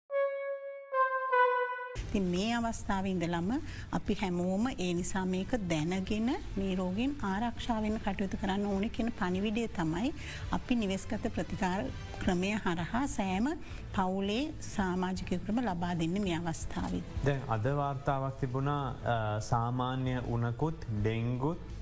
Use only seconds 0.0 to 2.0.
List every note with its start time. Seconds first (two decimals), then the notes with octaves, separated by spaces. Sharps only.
0.11 C#5
0.92 C5
1.31 B4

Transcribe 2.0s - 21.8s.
ති මේ අවස්ථාව ඉඳලම අපි හැමෝම ඒ නිසා මේක දැනගෙන නීරෝගෙන් ආරක්ෂාවෙන් කටයුතු කරන්න ඕන කියෙන පනිවිඩේ තමයි අපි නිවෙස්ගත ප්‍රතිකාර ක්‍රමය හරහා සෑම පවුලේ සාමාජිකයකරම ලබා දෙන්න මේ අවස්ථාව. දැ අද වාර්තාවක් තිබුණා සාමාන්‍ය උනකුත් ඩෙංගුත්